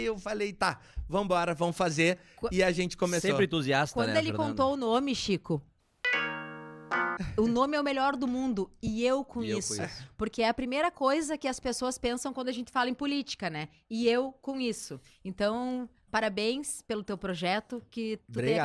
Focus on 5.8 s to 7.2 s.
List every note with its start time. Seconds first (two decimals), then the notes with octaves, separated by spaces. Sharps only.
6.05 B4
6.13 D#3 A#3 C#5
6.91 A#2 F3 B3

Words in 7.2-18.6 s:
o nome é o melhor do mundo. E eu com E eu isso. com isso. Porque é a primeira coisa que as pessoas pensam quando a gente fala em política, né? E eu com isso. Então, parabéns pelo teu projeto, que tu tenha Obrigado.